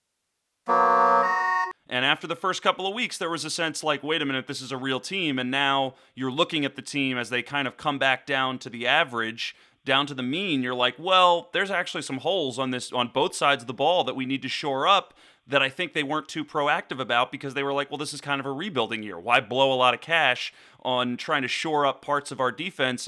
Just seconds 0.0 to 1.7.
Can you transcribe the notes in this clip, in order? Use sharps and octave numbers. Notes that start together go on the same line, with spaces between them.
F#3 A#3 B3
F#4 A#5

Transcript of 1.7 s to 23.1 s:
And after the first couple of weeks, there was a sense like, wait a minute, this is a real team. And now you're looking at the team as they kind of come back down to the average, down to the mean. You're like, well, there's actually some holes on this on both sides of the ball that we need to shore up. That I think they weren't too proactive about because they were like, well, this is kind of a rebuilding year. Why blow a lot of cash on trying to shore up parts of our defense